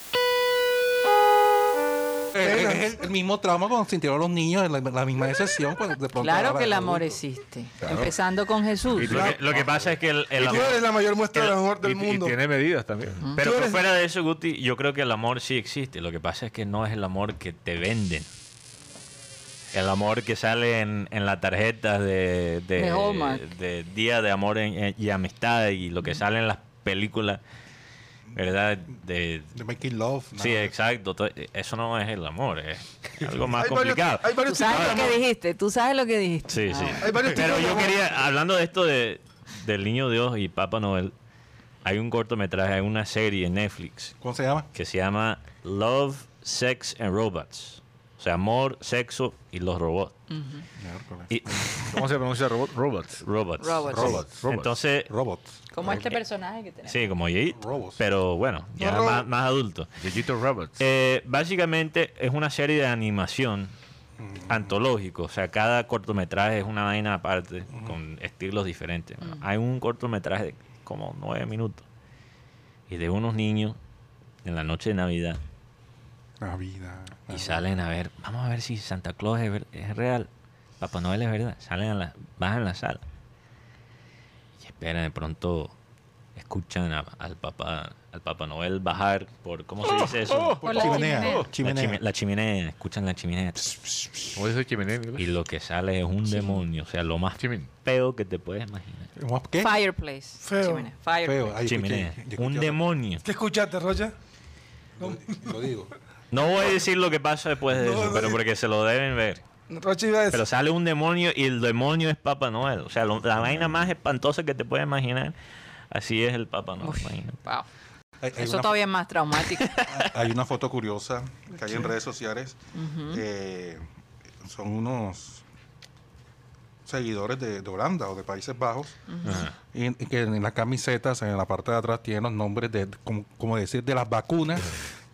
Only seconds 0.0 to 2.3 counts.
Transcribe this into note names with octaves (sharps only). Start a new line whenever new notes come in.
B4
G#4
D4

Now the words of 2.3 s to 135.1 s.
es, apenas. es el, mismo trauma cuando sintieron los niños en la, la misma decepción. Cuando de pronto Claro que el amor adulto. existe. Empezando con Jesús. Lo que, lo que pasa es que el, el Y tú amor. eres la mayor muestra el- de amor del y- y mundo. tiene medidas también. Pero Tú por eres- fuera de eso, Guti, yo creo que el amor sí existe. Lo que pasa es que no es el amor que te venden. El amor que sale en, en las tarjetas de, de, De de Día de Amor en- en- y Amistad y lo que sale en las películas, ¿verdad? De, De Making Love. sí, nada. exacto. To- Eso no es el amor, es algo más Hay varios- complicado. hay Tú varios sabes lo que dijiste. Tú sabes lo que dijiste. Sí, Ah, sí. Hay varios Pero yo quería, hablando de esto de, del Niño Dios y Papá Noel, hay un cortometraje, hay una serie en Netflix ¿Cómo se llama? que se llama Love, Sex and Robots. O sea, amor, sexo y los robots. Y, ¿Cómo se pronuncia robot? Robots. robots. Robots. Robots. Entonces, Robots. Como este personaje que tenemos. sí, como Jay, Robots. pero bueno, ya No, más, más adulto. Digital Robots. Eh, básicamente es una serie de animación Mm. antológico, o sea, cada cortometraje es una vaina aparte, con estilos diferentes. Bueno, Hay un cortometraje de como nueve minutos y de unos niños en la noche de Navidad Navidad. Y salen a ver, vamos a ver si Santa Claus es, ver- es real, Papá Noel es verdad. Salen a la, bajan la sala. Y esperan, de pronto escuchan a- al Papá al Papá Noel bajar por, ¿cómo se dice eso? Por la chimenea. chimenea. La, chimenea. chime- la chimenea, escuchan la chimenea. ¿Cómo dice chimenea? Y lo que sale es un demonio, o sea, lo más Chimen. feo que te puedes imaginar. ¿Cómo- ¿Qué? Fireplace. Feo. Chimenea. Fireplace. Feo. Escuché, Chimenea. escuché Un demonio. ¿Qué escuchaste, Rocha? Lo, lo digo. No voy a decir lo que pasa después de No, eso, pero porque se lo deben ver. Rocha iba a decir. Pero sale un demonio y el demonio es Papá Noel. O sea, lo- la vaina más espantosa que te puedes imaginar, así es el Papá Noel. Uf, imagínate. wow. Hay, hay Eso una, todavía es más traumático. hay una foto curiosa que hay en redes sociales. Eh, son unos seguidores de, de Holanda o de Países Bajos. Ajá. Y, y que en las camisetas, en la parte de atrás, tienen los nombres de, como, como decir, de las vacunas